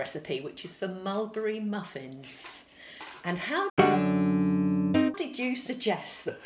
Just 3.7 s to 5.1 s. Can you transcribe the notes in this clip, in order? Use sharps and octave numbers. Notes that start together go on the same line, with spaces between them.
D3 G3 G#3 D4 F#4
F#2
C4 D#4